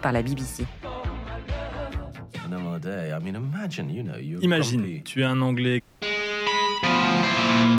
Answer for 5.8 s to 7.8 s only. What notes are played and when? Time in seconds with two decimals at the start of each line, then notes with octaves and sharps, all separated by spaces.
6.02 G#3
6.47 B5
6.84 D2 B2 F3
7.23 E4 C5
7.37 A#2